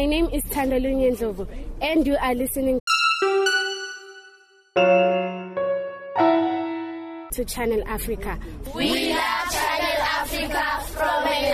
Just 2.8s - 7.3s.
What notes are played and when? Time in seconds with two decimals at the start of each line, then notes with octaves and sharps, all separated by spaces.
2.87 E6 F6
3.22 G4
3.46 F#6
4.76 F#3 F4 C#5 E7 F7
5.57 C#5
6.16 E4 E5 F#5 A5 A#5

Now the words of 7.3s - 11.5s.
to Channel Africa. We love Channel Africa from an